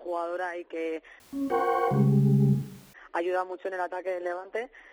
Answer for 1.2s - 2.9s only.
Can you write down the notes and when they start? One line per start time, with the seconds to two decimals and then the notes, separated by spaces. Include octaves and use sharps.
1.33 C#4
1.50 F4 A#4 C5 F#5 G5 C#6
1.91 C#3 G3 G#3